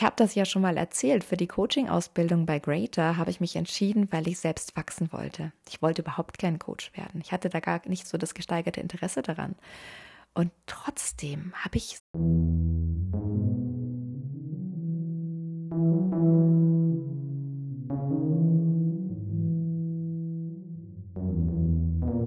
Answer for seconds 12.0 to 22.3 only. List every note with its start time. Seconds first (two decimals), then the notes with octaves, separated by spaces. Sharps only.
12.14 E2
12.94 F#2
13.13 G#2
13.34 B2
14.14 C#3
14.34 D#3
14.52 F#3
14.72 E3
15.72 E3
15.92 F#3
16.12 E3
16.91 C#3
17.71 B2
17.90 C#3
18.10 D#3
18.30 E3
18.90 F#3
19.10 G#2
19.29 E3
20.49 F#3
20.62 E3
20.75 G#2
20.88 F#2
21.16 F#2
21.29 E2
21.49 E2
22.02 B2
22.08 A#2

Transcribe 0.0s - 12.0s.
habe das ja schon mal erzählt. Für die Coaching-Ausbildung bei Greater habe ich mich entschieden, weil ich selbst wachsen wollte. Ich wollte überhaupt kein Coach werden. Ich hatte da gar nicht so das gesteigerte Interesse daran. Und trotzdem habe ich